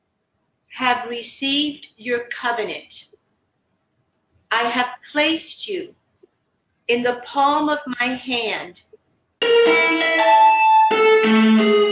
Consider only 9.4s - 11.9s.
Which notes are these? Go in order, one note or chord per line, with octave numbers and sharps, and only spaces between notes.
A#4
E4
E5
A5
A4
A3
G#4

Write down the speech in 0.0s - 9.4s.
have received your covenant I have placed you in the palm of my hand